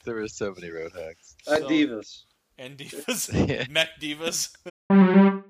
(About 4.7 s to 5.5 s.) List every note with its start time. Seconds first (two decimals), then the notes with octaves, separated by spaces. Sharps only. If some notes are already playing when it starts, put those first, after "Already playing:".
4.90 G3
5.02 F#3
5.13 G3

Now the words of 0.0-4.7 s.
There were so many Roadhogs. Uh, so, divas. And divas. yeah. Mech divas.